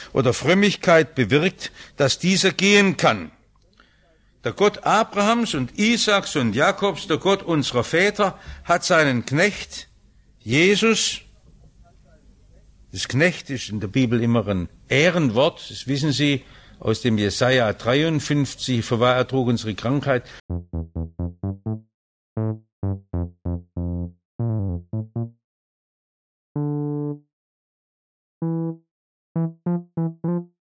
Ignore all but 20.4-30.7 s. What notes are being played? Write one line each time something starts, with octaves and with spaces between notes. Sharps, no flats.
F2
E2
E2
F2
G2
A2
A2
G2
F2
F2
F2
A#2
A2
G2
F2
A2
A#2
D3
E3
E3
F3
E3
E3
F3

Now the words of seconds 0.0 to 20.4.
oder Frömmigkeit bewirkt, dass dieser gehen kann? Der Gott Abrahams und Isaaks und Jakobs, der Gott unserer Väter, hat seinen Knecht Jesus, das Knecht ist in der Bibel immer ein Ehrenwort, das wissen Sie, aus dem Jesaja 53, verwahr er trug unsere Krankheit.